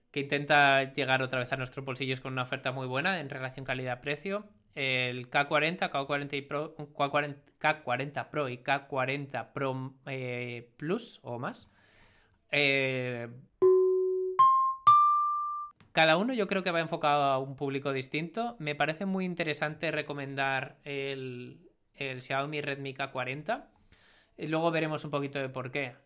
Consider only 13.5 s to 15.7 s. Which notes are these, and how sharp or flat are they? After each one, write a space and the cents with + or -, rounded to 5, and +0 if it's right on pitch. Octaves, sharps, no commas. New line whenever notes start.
F#4 +15
C6 +20
D6 +15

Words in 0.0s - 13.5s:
que, intenta llegar otra vez a nuestros bolsillos con una oferta muy buena en relación calidad-precio. El K40, K40, Pro, K40, Pro y K40 Pro eh, Plus o más eh,